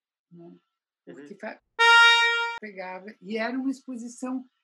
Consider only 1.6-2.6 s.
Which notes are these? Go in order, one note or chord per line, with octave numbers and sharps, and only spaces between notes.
A#4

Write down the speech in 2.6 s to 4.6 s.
pegava... E era uma exposição